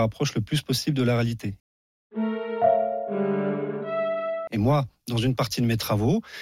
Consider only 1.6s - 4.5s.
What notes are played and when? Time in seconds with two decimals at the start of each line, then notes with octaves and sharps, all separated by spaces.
2.14 A3 A#4
2.62 C#5 E5 F5
3.08 D3 G3 G#3
3.84 E5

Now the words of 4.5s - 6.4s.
Et moi, dans une partie de mes travaux,